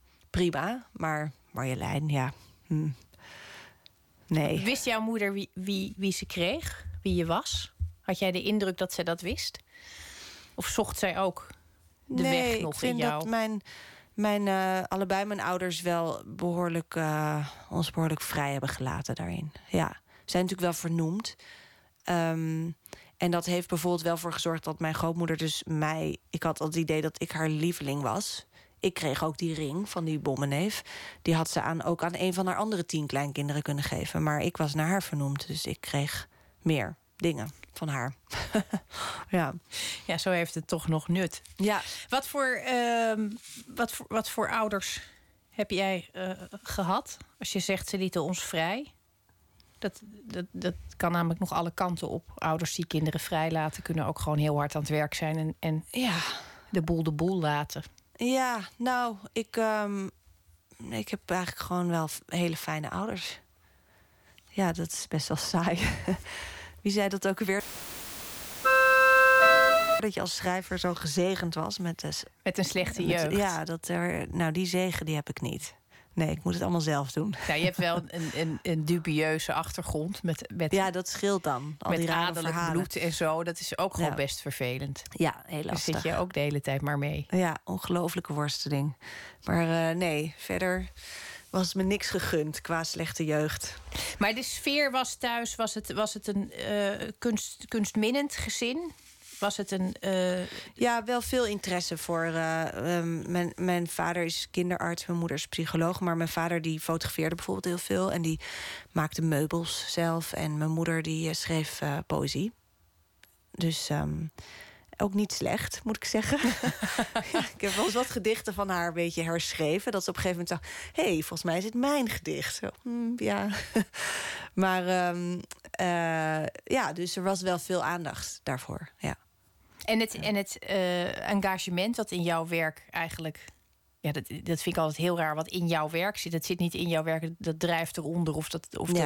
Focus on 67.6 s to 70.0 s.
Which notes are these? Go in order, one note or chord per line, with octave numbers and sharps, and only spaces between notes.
C5 E6
E5